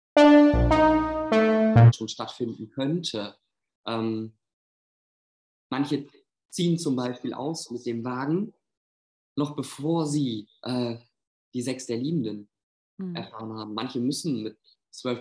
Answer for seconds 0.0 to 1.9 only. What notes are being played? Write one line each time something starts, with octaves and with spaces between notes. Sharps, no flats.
D4
A#1
D#4
A3
A#2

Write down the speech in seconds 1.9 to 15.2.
schon stattfinden könnte. Ähm, manche ziehen zum Beispiel aus mit dem Wagen, noch bevor sie äh, die Sechs der Liebenden mhm. erfahren haben. Manche müssen mit 12,